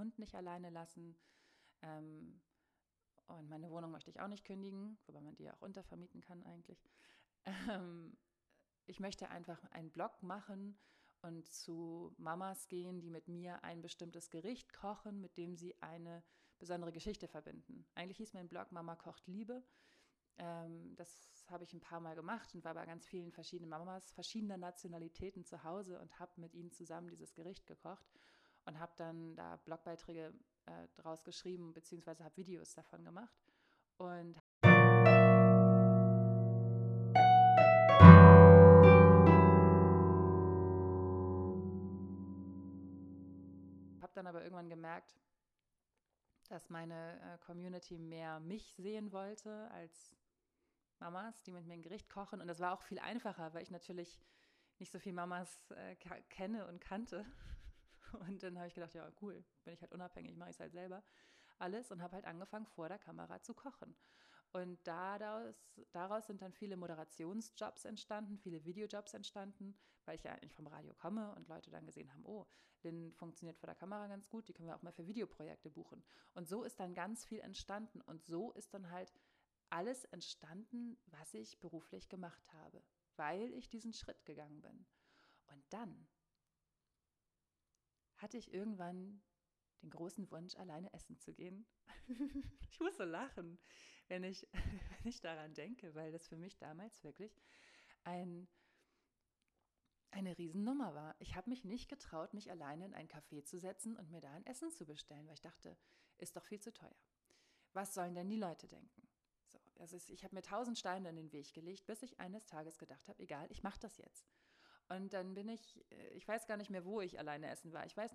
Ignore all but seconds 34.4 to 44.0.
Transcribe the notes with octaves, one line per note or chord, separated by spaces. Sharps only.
A#2 F#3 D5
E5
F#5
E5
C#5
F#2 E3 G3 B4
G4
E4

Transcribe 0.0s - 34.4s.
Hund nicht alleine lassen. Ähm, und meine Wohnung möchte ich auch nicht kündigen, wobei man die ja auch untervermieten kann eigentlich. Ähm, ich möchte einfach einen Blog machen und zu Mamas gehen, die mit mir ein bestimmtes Gericht kochen, mit dem sie eine besondere Geschichte verbinden. Eigentlich hieß mein Blog Mama kocht Liebe. Ähm, das habe ich ein paar Mal gemacht und war bei ganz vielen verschiedenen Mamas verschiedener Nationalitäten zu Hause und habe mit ihnen zusammen dieses Gericht gekocht und habe dann da Blogbeiträge äh, draus geschrieben, beziehungsweise habe Videos davon gemacht. Und